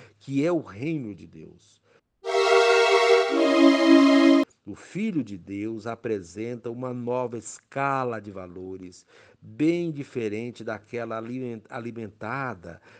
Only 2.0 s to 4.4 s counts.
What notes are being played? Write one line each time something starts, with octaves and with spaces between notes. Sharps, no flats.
G4 A#4 E5 F5 C#6 E6
C#4 E4 D#5 C6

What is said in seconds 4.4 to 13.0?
O Filho de Deus apresenta uma nova escala de valores, bem diferente daquela alimentada